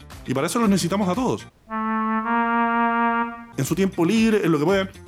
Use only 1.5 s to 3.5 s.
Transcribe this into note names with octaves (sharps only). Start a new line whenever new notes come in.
A3
A#3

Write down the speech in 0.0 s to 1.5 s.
Y para eso los necesitamos a todos.